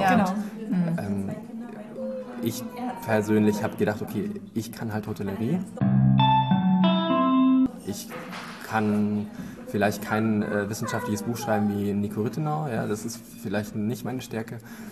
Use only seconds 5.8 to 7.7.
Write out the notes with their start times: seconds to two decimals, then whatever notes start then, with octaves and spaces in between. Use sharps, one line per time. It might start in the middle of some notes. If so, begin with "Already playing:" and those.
5.81 C2
6.19 A5
6.51 F#3
6.84 E4
7.10 C4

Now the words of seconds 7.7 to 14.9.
ich kann vielleicht kein äh, wissenschaftliches Buch schreiben wie Nico Rittenau, ja, das ist vielleicht nicht meine Stärke,